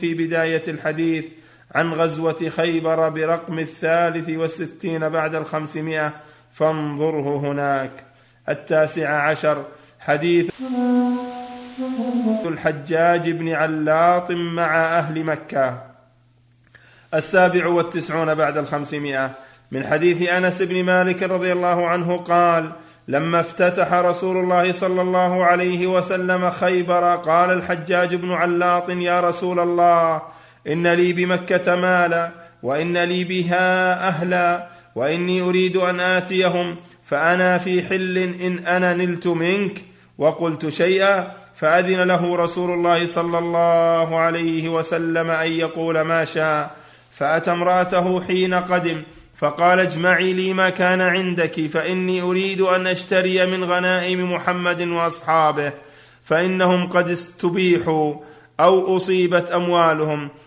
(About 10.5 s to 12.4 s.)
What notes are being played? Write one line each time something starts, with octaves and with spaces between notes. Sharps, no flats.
C4
B3
C4
A#3
B3
A3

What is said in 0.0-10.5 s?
في بداية الحديث عن غزوة خيبر برقم الثالث والستين بعد الخمسمائة. فانظره هناك. التاسع عشر. حديث